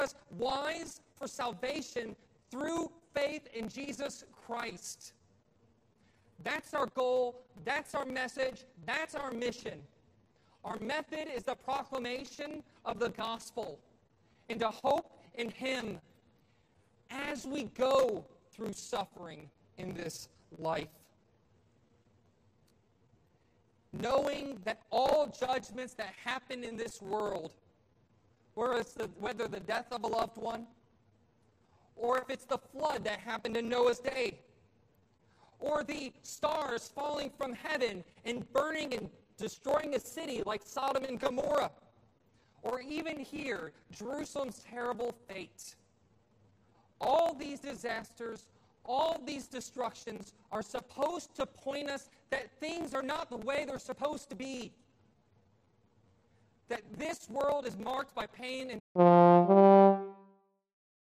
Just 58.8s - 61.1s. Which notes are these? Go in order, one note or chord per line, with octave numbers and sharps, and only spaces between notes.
F3
G3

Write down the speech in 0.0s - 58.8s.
us wise for salvation through faith in Jesus Christ. That's our goal. That's our message. That's our mission. Our method is the proclamation of the gospel and to hope in Him as we go through suffering in this life. Knowing that all judgments that happen in this world, the, whether the death of a loved one, or if it's the flood that happened in Noah's day, or the stars falling from heaven and burning and destroying a city like Sodom and Gomorrah, or even here, Jerusalem's terrible fate. All these disasters, all these destructions are supposed to point us that things are not the way they're supposed to be. That this world is marked by pain and